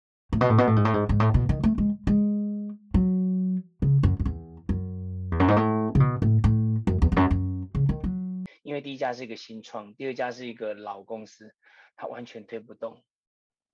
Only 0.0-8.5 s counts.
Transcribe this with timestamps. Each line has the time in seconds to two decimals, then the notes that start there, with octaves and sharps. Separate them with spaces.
0.33 A2
0.41 B2
0.50 A2
0.58 B2
0.67 A2
0.76 G#2
0.85 A2
0.94 G#2
1.09 G#2
1.20 A2
1.34 B2
1.49 D#3
1.63 A3
1.78 G#3
2.07 G#3
2.94 F#3
3.82 C#3
4.03 F#2
4.20 F#2
4.25 E2
4.69 F#2
5.32 E2
5.40 F#2
5.48 G#2
5.56 A2
5.95 C#3
6.00 B2
6.22 A2
6.44 A2
6.87 F#2
7.02 E2
7.12 E2
7.17 F#2
7.31 F#2
7.75 C#3
7.89 D#3
8.04 F#3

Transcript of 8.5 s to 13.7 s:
因为第一家是一个新创，第二家是一个老公司，他完全推不动。